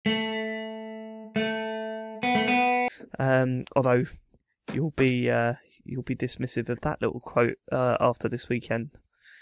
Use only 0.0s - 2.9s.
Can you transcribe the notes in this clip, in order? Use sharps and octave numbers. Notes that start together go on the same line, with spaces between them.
A3
A3
B3
A3
B3